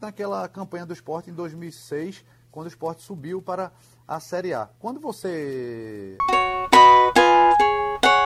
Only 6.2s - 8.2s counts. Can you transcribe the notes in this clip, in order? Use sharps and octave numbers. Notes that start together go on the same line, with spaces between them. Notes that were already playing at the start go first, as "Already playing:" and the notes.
Already playing: C#6
F#4 C#5
F#4 B4 D#5 B5
F4 B4 D#5 G#5
G#4 C#5
G#4 C#5 F#5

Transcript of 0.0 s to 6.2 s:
naquela campanha do esporte em 2006, quando o esporte subiu para a Série A. Quando você.